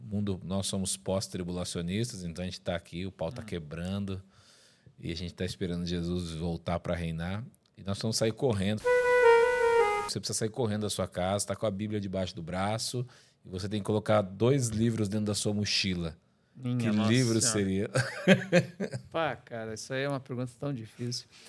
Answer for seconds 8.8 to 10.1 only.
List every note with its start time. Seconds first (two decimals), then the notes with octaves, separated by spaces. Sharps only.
8.86 B4
9.03 B4
9.23 A#4
9.42 B4
9.60 A#4
9.79 G#4